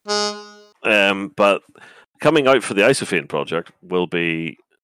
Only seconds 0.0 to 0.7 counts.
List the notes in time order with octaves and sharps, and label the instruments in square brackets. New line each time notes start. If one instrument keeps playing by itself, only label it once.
[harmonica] G#3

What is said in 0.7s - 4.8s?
Um, but coming out for the Isophane project will be